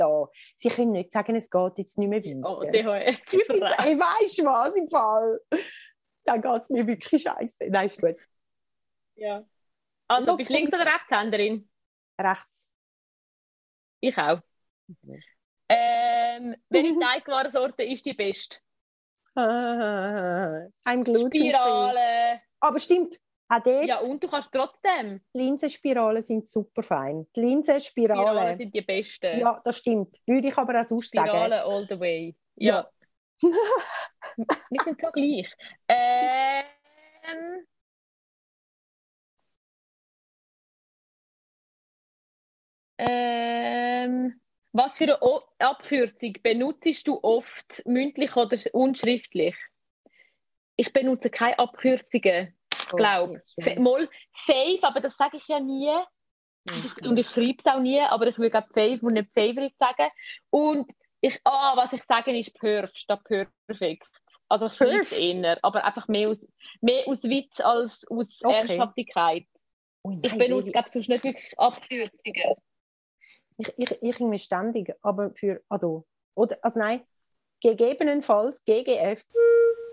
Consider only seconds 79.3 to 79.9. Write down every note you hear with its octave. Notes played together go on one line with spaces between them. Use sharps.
A#4